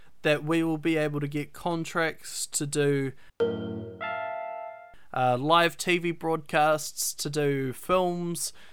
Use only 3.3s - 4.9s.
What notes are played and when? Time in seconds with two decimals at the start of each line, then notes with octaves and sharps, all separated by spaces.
3.40 F#2 A2 A#4
4.01 E5 F5 A5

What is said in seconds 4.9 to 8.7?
uh, live TV broadcasts, to do films,